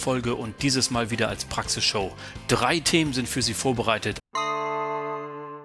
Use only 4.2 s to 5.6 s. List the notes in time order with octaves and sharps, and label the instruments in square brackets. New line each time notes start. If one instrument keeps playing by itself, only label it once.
[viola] D3 [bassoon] A3 [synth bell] C6 [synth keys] D#6 C7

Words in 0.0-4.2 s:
Folge und dieses Mal wieder als Praxisshow. Drei Themen sind für Sie vorbereitet.